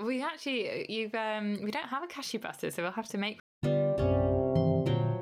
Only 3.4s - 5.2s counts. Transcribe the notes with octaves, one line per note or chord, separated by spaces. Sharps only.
D3 G3 B3 F4
A#1 F#2 C3 G3 C#4
G2 D#3 E3 C6
A#2 D3 F3 F#3 G5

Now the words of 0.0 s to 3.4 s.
We actually you've um we don't have a cashew butter, so we'll have to make